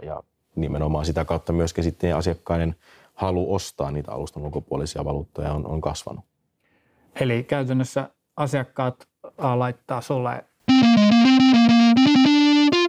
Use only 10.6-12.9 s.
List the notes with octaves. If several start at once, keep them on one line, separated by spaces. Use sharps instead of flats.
C4
A#3
G#3
A#3
C4
C4
A#3
A#3
C4
D4
C4
D4
F4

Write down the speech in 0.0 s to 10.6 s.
ja nimenomaan sitä kautta myöskin sitten asiakkaiden halu ostaa niitä alustan ulkopuolisia valuuttoja on, on kasvanut. Eli käytännössä asiakkaat laittaa sulle